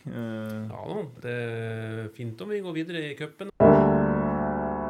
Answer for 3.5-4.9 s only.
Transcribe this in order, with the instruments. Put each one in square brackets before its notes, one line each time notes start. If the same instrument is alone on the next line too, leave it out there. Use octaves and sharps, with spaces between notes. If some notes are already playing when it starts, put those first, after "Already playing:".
[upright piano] D2 D3 G3 A#3 E5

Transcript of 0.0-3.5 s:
Eh, Ja da, det er fint om vi går videre i cupen.